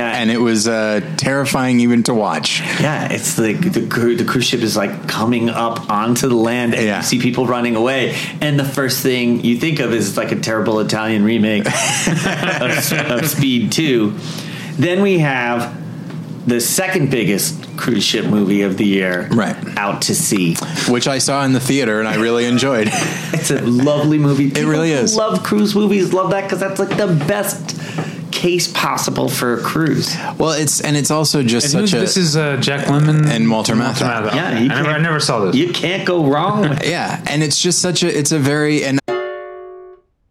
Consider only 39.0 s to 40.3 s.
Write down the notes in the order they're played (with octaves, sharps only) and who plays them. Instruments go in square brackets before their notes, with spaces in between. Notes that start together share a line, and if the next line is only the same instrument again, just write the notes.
[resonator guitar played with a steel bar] F#4 G#4 D5 F5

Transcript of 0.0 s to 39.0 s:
Yeah. And it was uh, terrifying even to watch. Yeah, it's like the the cruise ship is like coming up onto the land, and Yeah. you see people running away, and the first thing you think of is like a terrible Italian remake of, of Speed Two. Then we have the second biggest cruise ship movie of the year, Right. Out to Sea. Which I saw in the theater and I really enjoyed. It's a lovely movie. It really is. Love cruise movies. Love that because that's like the best case possible for a cruise. well, it's and it's also just And such a this is uh, Jack Lemmon And Walter Matthau. Yeah, I you never, I can't- never saw this. You can't go wrong with yeah, and it's just such a it's a very and